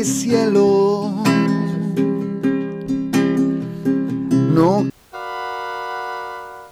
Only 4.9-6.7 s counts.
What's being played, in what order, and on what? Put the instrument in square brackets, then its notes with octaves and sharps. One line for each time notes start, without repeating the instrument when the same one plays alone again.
[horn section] F#4 A#4 D5 F5 F#5 B5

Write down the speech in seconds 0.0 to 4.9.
cielo? No